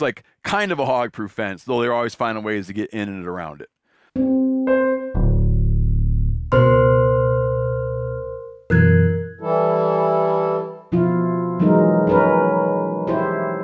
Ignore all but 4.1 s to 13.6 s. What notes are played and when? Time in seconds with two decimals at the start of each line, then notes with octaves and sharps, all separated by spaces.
4.16 C4
4.67 C5
5.15 D1
6.52 C#2 B2 A#4 C5 C6 F6
8.70 F#2 B2 E3 A#4 F#6 G#6
9.41 E3 G3 E4 A4
10.92 B2 F3 E4 F4
11.60 E3 F#3 G#3 D#4 A#4
12.07 C#4 A#4 B4
13.07 E4 G4 C5